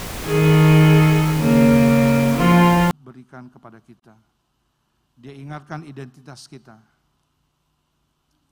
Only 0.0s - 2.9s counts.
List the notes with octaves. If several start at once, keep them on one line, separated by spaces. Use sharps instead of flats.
D#3 G#4 A4
C#3 A#3
F3 F4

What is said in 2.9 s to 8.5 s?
berikan kepada kita. Dia ingatkan identitas kita.